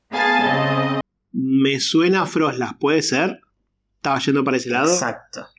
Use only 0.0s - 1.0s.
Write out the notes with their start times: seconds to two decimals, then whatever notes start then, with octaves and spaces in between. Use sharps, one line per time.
0.12 B3 G#4 F5 G#5 A5 A6
0.44 C#3 C4 D#5